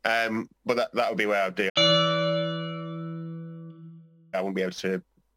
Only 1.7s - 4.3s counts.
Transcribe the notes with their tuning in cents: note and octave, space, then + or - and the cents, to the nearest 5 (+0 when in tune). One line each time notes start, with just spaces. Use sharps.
E3 +0 D5 -25